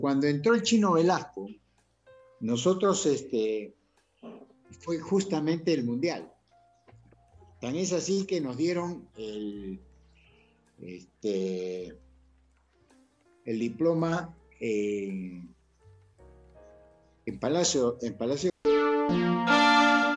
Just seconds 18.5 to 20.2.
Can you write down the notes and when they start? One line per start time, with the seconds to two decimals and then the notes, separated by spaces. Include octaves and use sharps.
18.65 D4 A4
19.09 F3 A#3
19.47 D4 D5 F6